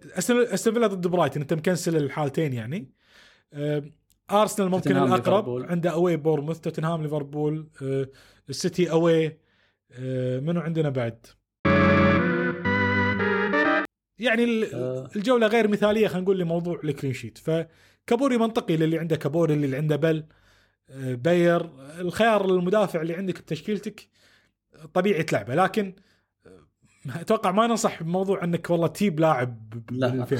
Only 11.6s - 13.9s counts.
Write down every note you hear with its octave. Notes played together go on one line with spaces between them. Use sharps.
F#2 D3 G#3 E4 C#5 D6
F3 B3
G2 B3 B5
G3 G#4 A#4
D4 A4 D5 A#5
D4 E4 D#5 G5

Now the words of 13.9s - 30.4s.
يعني ال-. الجولة غير مثالية خلينا نقول لموضوع ال clean sheet فكابوري منطقي للي عنده كابوري اللي عنده بل. باير. الخيار المدافع اللي عندك بتشكيلتك طبيعي تلعبه. لكن أتوقع ما ننصح بموضوع أنك والله تجيب لاعب لا.